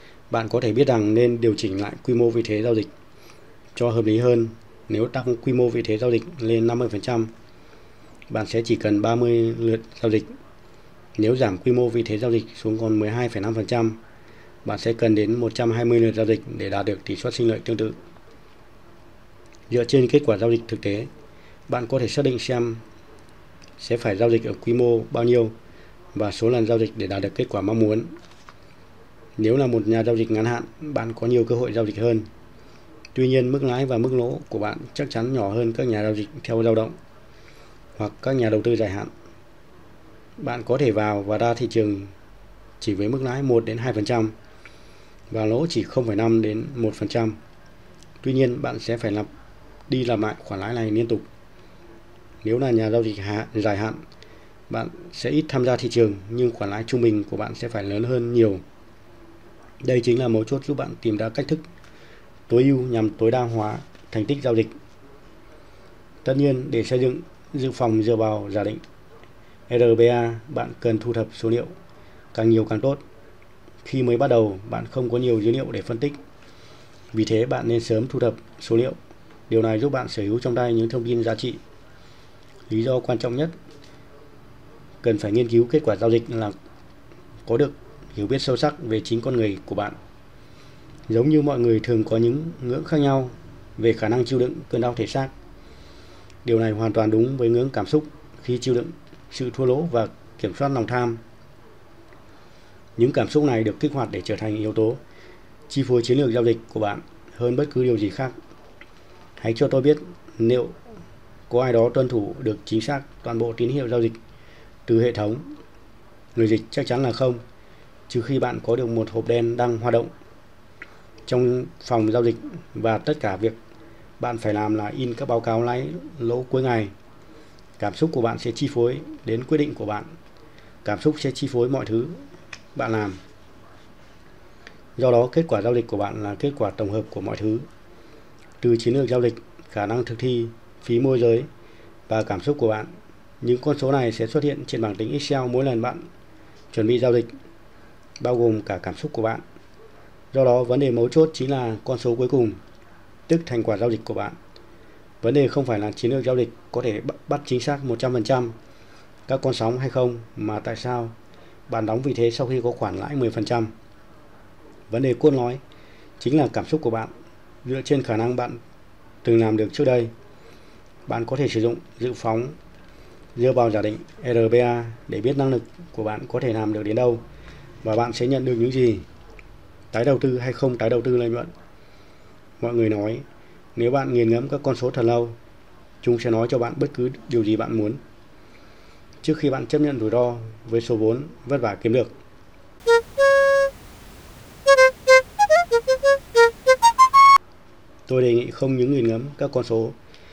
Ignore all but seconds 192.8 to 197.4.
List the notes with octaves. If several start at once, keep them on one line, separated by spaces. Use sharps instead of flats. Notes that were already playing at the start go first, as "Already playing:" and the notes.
A#4
C#5
C#5
C5
C5
G#5
D#5
F5
A#4
C5
C#5
A#4
C5
A#5
C6
C#6